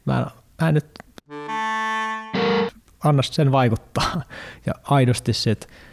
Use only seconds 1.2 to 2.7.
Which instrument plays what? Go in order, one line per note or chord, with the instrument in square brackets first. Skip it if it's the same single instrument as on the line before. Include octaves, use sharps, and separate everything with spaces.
[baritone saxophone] D3
A3
[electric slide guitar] G3 A4 A#4